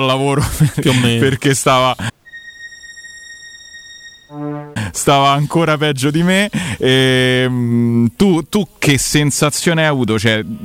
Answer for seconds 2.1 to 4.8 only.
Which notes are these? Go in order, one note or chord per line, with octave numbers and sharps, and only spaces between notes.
A#6
D3